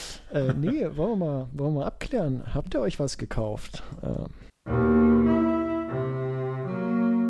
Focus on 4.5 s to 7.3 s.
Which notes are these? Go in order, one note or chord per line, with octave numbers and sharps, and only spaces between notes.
D#2 B2
E4
C3
F#3 A#3